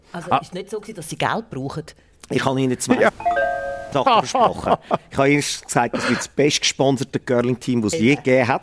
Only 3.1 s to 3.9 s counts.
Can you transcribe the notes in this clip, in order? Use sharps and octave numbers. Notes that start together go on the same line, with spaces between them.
A5
F5
D#6
C#5
E5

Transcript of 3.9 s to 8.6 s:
Sachen versprochen. Ich habe Ihnen gesagt, das wird das bestgesponserte Curling-Team, das es je gegeben hat.